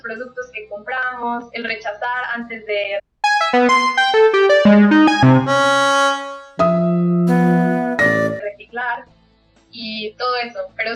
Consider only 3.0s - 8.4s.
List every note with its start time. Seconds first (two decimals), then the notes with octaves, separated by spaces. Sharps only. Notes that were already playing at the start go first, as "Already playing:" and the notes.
3.24 G#5
3.41 E5
3.53 B3
3.69 C6
3.97 G5
4.14 A4
4.34 G4
4.49 D5
4.65 G#3
4.91 D#4
5.07 G#5
5.23 C3
5.47 C#4
6.59 F3 E5 D#6
7.27 B3
7.99 A1 D5 A#6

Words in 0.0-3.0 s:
productos que compramos, el rechazar antes de